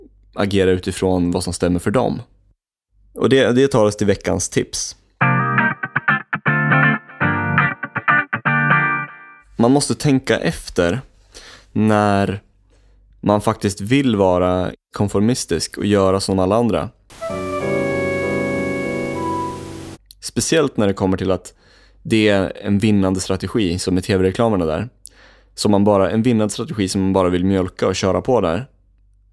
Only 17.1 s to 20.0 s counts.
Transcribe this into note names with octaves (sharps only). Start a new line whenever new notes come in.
E5
F#2 D5
D5
C#3 G3 B3 E4 C#5
F#2
C#3 G3 B3 E4
F#2
C#3 G3 B3 E4
F#2 E4